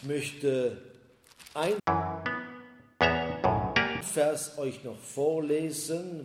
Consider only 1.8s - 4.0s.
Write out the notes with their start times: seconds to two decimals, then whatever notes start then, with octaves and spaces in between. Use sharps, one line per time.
1.87 F#2 E3
2.26 B3
3.01 E2 B3 C#5 E5 A#5
3.44 B1 F#2 A2
3.76 A#3 G4 D5 F#5 G#5 A#5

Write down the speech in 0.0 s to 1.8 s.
möchte ein